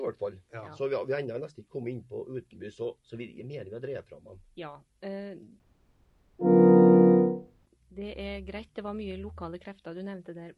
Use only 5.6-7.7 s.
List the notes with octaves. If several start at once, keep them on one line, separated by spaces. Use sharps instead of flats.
D3 F#3 B3 C#4 F4 A#4